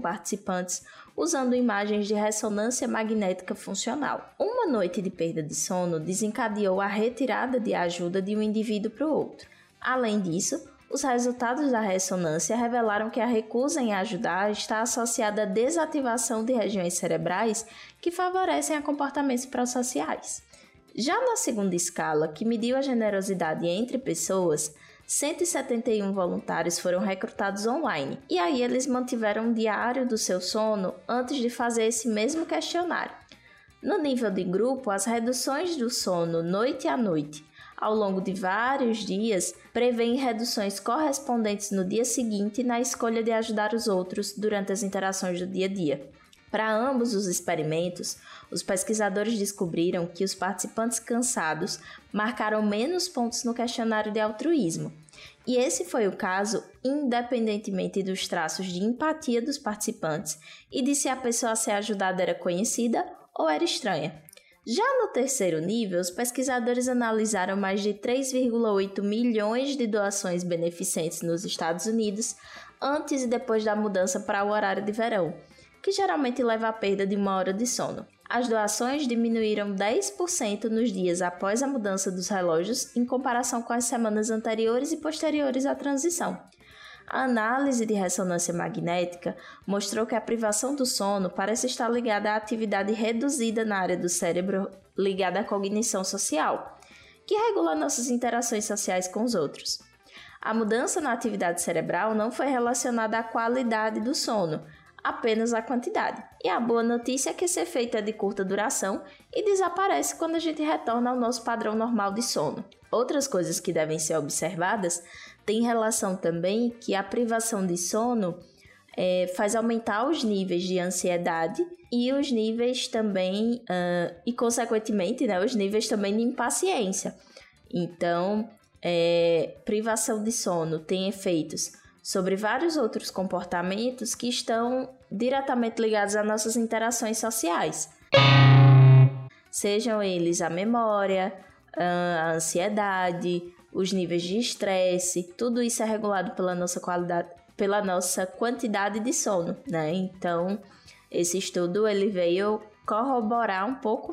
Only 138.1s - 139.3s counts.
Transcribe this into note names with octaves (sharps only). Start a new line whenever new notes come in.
C3 C#5